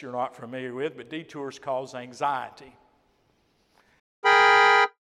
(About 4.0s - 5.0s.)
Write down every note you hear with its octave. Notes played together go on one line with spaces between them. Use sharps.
G#4 A#4 G5 B5